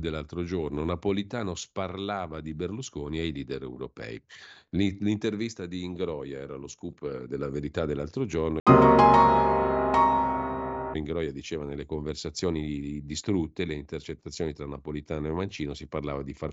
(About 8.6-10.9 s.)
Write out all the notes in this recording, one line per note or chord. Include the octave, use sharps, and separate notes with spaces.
C#2 C3 F#3 A#3 C6 D#6
A#5 C#6
G#5 C6
A#5 C#6
A#5 C#6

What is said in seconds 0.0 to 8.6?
dell'altro giorno. Napolitano sparlava di Berlusconi ai leader europei. L'intervista di Ingroia era lo scoop della verità dell'altro giorno.